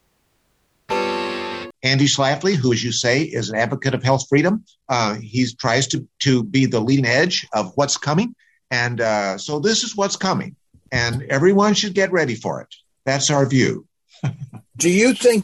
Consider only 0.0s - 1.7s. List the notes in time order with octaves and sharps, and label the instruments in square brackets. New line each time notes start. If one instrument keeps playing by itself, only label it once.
[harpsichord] G3 [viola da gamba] B3 F4 C#5 [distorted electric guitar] C4 A4 [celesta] B4 A5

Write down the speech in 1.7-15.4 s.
Andy Schlafly, who, as you say, is an advocate of health freedom, uh, he tries to, to be the leading edge of what's coming. And uh, so this is what's coming. And everyone should get ready for it. That's our view. Do you think,